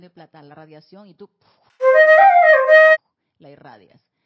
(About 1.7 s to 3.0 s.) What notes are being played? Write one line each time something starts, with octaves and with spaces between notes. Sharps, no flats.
C5
D#5
D#5
G5
F5
D#5
C5
D#5